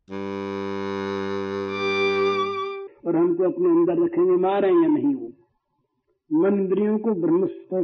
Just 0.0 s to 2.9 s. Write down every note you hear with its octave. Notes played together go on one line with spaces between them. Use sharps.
G2
G4 D6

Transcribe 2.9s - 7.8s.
और हमको अपने अंदर रखेंगे मारेंगे नहीं वो। मन इंद्रियों को ब्रह्म